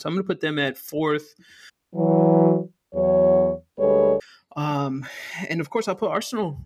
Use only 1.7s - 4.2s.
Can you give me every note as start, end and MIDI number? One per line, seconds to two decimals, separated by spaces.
1.95 2.59 52
1.95 2.59 54
2.94 3.50 40
2.94 3.50 54
2.94 3.50 73
3.79 4.14 38
3.79 4.14 55
3.79 4.14 56
3.79 4.14 69
3.79 4.14 71
3.79 4.14 73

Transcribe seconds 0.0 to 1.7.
So I'm going to put them at fourth.